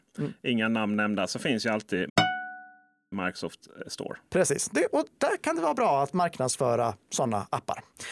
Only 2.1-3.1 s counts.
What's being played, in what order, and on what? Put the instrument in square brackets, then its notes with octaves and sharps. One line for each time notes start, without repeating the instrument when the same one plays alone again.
[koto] F#5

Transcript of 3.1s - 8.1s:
Microsoft Store. Precis, det, och där kan det vara bra att marknadsföra sådana appar.